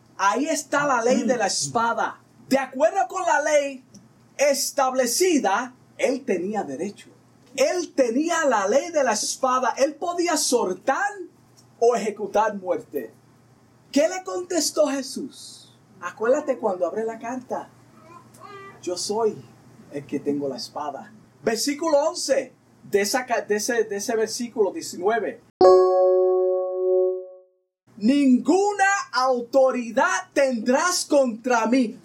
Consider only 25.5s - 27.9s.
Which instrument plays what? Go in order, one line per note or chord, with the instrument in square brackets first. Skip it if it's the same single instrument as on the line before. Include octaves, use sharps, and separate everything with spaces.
[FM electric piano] F#4 C#5